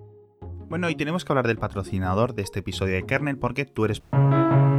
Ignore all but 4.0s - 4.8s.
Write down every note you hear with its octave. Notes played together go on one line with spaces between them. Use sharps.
C#3
E4
C#3